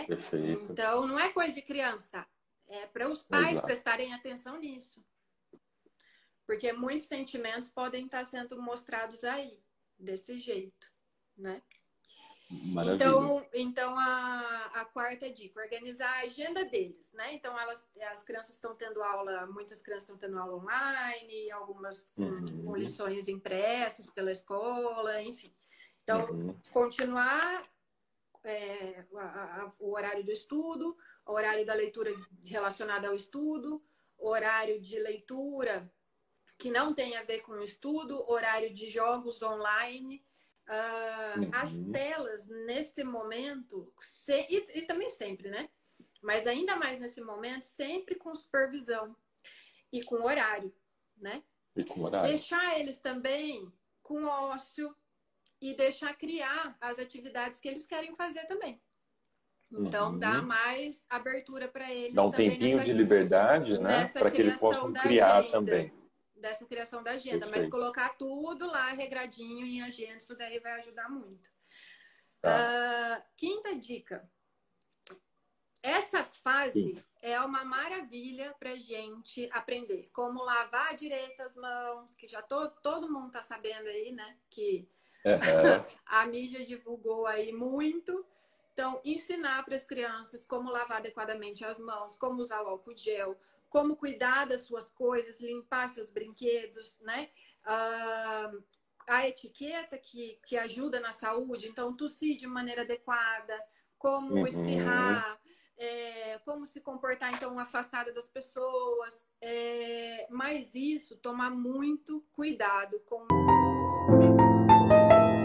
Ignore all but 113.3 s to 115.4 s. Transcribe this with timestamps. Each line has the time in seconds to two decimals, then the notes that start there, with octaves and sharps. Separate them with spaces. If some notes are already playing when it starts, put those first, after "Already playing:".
Already playing: F2 C3 D#3 B5
113.48 A#5
114.08 A2 F3 A3 C4
114.39 A#5
114.69 A5
114.90 D#5
115.10 E5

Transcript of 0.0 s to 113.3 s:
Perfeito. Então não é coisa de criança, é para os pais Exato. prestarem atenção nisso. Porque muitos sentimentos podem estar sendo mostrados aí, desse jeito, né? Maravilha. Então, então a, a quarta dica, organizar a agenda deles, né? Então elas, as crianças estão tendo aula, muitas crianças estão tendo aula online, algumas com, uhum. com lições impressas pela escola, enfim. Então, uhum. continuar é, a, a, o horário do estudo, horário da leitura relacionada ao estudo, horário de leitura que não tem a ver com o estudo, horário de jogos online, Uh, uhum. As telas, nesse momento, se, e, e, também sempre, né? Mas ainda mais nesse momento, sempre com supervisão e com horário, né? E com horário. Deixar eles também com ócio e deixar criar as atividades que eles querem fazer também. Então, uhum. dá mais abertura para eles. Dá um tempinho nessa, de liberdade, né? Para que eles possam criar agenda. também dessa criação da agenda, Perfeito. mas colocar tudo lá regradinho em agenda, isso daí vai ajudar muito. Tá. Uh, quinta dica. Essa fase Sim. é uma maravilha para gente aprender como lavar direito as mãos, que já to, todo mundo tá sabendo aí, né? Que uhum. a mídia divulgou aí muito. Então, ensinar para as crianças como lavar adequadamente as mãos, como usar o álcool gel, como cuidar das suas coisas, limpar seus brinquedos, né? Uh, a etiqueta que, que ajuda na saúde, então tossir de maneira adequada, como uhum. espirrar, é, como se comportar então afastada das pessoas, é, mas isso tomar muito cuidado com